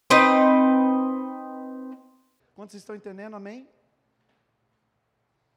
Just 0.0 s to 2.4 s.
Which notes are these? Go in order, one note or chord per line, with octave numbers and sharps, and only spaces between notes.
C4 D#4 B4 D#5